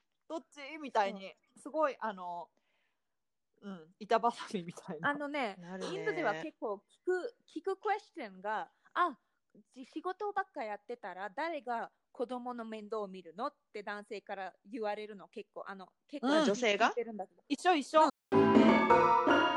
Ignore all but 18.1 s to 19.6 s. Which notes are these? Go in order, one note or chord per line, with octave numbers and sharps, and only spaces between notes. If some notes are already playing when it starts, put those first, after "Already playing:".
A2 E3 C#4 G4
A3 C4 D#4 E4
F#3 C#5 A5 D6 C#7
F4 A#4 B4 A#5 D6 E6
D#4 F4 C#5 B5 F6 F7